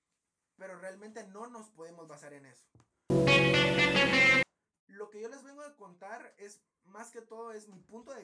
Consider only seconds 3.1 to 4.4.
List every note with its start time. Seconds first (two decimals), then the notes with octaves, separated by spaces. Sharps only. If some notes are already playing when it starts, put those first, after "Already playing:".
Already playing: C#2 C#3 F#3 B3 E4
3.28 C#4
3.54 D4
3.79 D4
3.96 C#4
4.13 C4